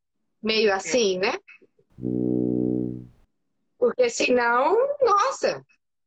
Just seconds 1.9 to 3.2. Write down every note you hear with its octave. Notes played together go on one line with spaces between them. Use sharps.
B1